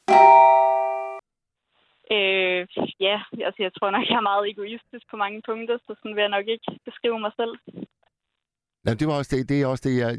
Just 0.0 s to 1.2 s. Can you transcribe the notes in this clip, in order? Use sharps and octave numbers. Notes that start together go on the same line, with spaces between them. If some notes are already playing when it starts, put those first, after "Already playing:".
G4 E5 A#5